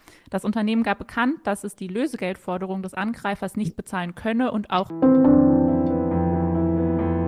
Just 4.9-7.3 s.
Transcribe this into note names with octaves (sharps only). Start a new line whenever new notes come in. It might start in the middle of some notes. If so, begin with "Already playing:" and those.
Already playing: E3 E4
B3 C4
F2 D4
E3
E4
B3
F2
E3
E4
B3
F2